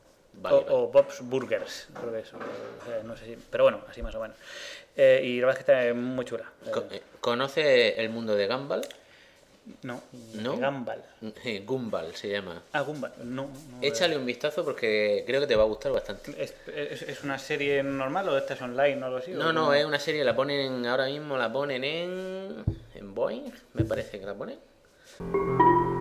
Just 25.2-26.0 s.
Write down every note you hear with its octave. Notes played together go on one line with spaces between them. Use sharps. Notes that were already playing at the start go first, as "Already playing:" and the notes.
Already playing: F1
G4
C3
F4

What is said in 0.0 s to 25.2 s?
Vale, o, vale. o Bob's Burgers, creo que es. o sea, no sé si, pero bueno, así más o menos. Eh, y la verdad es que está muy chula. Eh, eh, ¿Conoce el mundo de Gumball? No, ¿No? Gumball. Eh, Gumball se llama. Ah, Gumball. No, no, Échale un vistazo porque creo que te va a gustar bastante. ¿Es, es, es una serie normal o esta es online o algo así? No, no, es una serie, la ponen, ahora mismo la ponen en... ¿En Boeing? Me parece que la ponen.